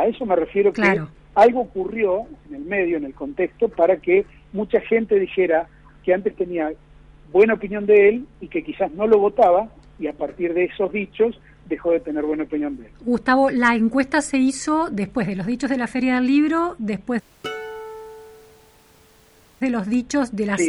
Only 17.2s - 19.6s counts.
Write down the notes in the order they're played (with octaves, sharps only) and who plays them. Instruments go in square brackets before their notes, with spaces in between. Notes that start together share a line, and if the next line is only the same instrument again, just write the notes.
[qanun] A4 F#5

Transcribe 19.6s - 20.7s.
de los dichos de las Sí.